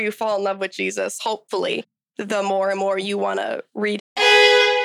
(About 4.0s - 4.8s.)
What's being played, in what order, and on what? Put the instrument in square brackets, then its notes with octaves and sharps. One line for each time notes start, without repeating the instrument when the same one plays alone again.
[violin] G#4 B4